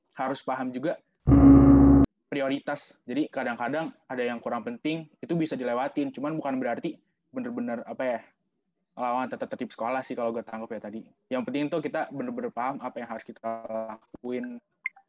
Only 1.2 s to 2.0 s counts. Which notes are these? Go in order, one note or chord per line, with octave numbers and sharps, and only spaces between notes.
C#2 B2 C4 C#4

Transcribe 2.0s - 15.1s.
prioritas. Jadi kadang-kadang ada yang kurang penting itu bisa dilewatin. Cuman bukan berarti bener-bener apa ya lawan tetap tertib sekolah sih kalau gue tangkap ya tadi. Yang penting tuh kita bener-bener paham apa yang harus kita lakuin